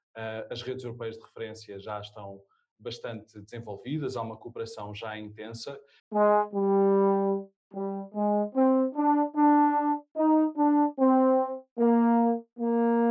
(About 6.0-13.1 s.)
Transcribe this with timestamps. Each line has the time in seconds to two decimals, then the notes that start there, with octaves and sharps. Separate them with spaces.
6.13 G#3
6.53 G3
7.74 G3
8.15 G#3
8.55 C4
8.95 D4
9.36 D4
10.16 D#4
10.57 D4
10.98 C4
11.78 A#3
12.59 A#3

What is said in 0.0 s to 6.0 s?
eh, as redes europeias de referência já estão bastante desenvolvidas, há uma cooperação já intensa